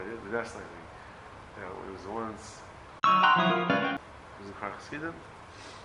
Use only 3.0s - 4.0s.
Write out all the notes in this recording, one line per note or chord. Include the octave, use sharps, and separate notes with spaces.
F#3 D#4 C#6 E6
F#5 G5 A#5 C6 F#6
F3 F#3 E4 D#6
F4 A#4
G#3 C#4 B4 D5 F5
F#4 G5